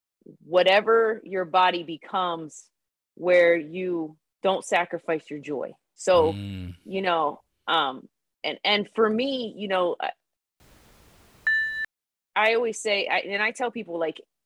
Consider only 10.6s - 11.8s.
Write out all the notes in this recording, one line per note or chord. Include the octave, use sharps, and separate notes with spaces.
A6